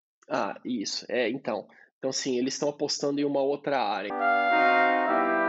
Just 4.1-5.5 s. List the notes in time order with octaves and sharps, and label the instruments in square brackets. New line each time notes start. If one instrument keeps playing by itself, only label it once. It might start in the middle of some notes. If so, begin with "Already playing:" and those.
Already playing: [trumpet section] B3 D4 G4
F5
C4 D#4 F#4
G3 B3 E4 G4 E5